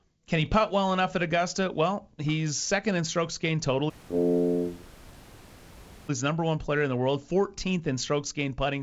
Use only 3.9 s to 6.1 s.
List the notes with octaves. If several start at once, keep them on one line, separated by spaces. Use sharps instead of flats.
F2